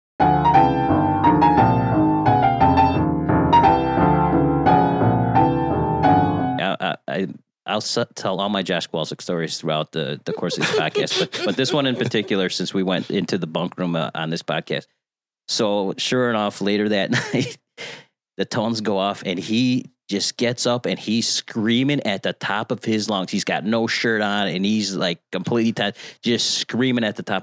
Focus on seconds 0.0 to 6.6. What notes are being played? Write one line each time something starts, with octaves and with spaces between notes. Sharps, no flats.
D2 D3 F3 F#5 G#5
A#5
C#2 C3 E3 G5 A5
G1 G2 D#3
D#2 D3 F3 A#5
G#5 A#5
C2 A#2 F3 G5 A5
G#1 G#2 D#3
C#2 B2 F#5 G#5
F5 G5
F1 F2 C#3 G5 A5
G5 A5
D#2 C#3 F3
F1 D#2 C#3 F3
A#5
C2 C3 E3 G5 A5
D2 D3 F3
D2 C#3 E3
E1 E2 C#3 F3 F#5 G#5
C2 A#2 F3
D2 C3 E3 G5 A5
E1 D#2 D#3
G#1 F#2 D3 F3 F#5 G#5
C3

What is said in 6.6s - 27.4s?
I, I, I I'll tell all my Josh Kowalczyk stories throughout the, the course of this podcast, but, but this one in particular, since we went into the bunk room uh, on this podcast. So, sure enough, later that night, the tones go off and he just gets up and he's screaming at the top of his lungs. He's got no shirt on and he's like completely tight, just screaming at the top